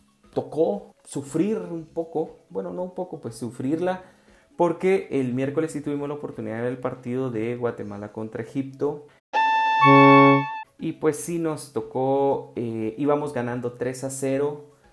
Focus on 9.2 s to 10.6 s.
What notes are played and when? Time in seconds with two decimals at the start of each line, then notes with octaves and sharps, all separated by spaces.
9.34 A5
9.82 C#3 C#6